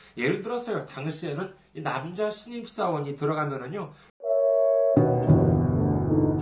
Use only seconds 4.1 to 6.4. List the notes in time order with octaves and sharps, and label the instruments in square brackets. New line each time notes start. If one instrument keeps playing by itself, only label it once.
[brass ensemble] A#4 C#5 E5
[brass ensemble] D#2 [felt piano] B2 D#3 B3
[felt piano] G1 E2 B2
[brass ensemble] D2
A#2 D3 D#4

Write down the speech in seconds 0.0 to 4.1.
예를 들어서요, 당시에는 남자 신입사원이 들어가면은요,